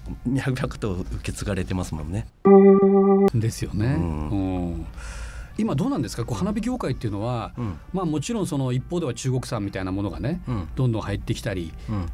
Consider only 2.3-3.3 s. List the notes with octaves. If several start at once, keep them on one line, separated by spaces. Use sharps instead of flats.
G3 G4
G3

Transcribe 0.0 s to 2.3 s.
脈々と受け継がれてますもんね。